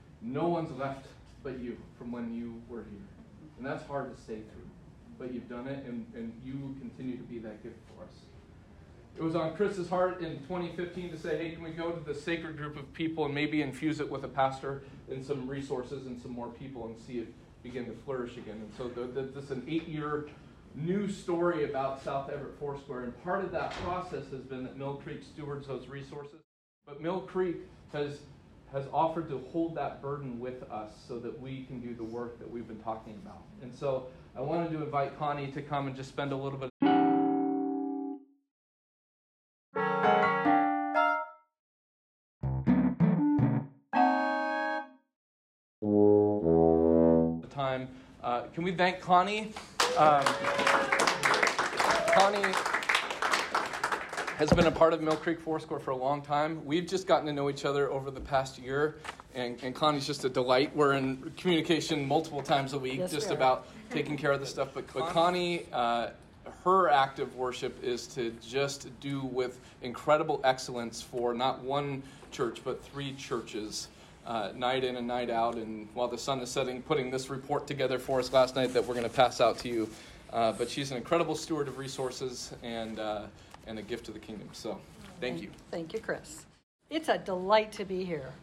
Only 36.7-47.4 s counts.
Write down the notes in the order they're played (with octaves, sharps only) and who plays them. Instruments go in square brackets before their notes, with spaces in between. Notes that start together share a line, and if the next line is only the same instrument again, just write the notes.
[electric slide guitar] C#4 D#4 G4 F#5
[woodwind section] D#3 F#3 C#4 [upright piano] A4
[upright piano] G#3 A4 F#5 [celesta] G#6
[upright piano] C#6 F6 B6
[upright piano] D4 [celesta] F5 G5
[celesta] D#5 A#5 E6 [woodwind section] F5
[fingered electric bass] C2
D2 F#3 B3 C4
E3 F#3 A3
D4
B2 D3 A3 C#4
[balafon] A#3 C4 F#5 [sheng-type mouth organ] D#4 C#5 G#5
[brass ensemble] G#2
E2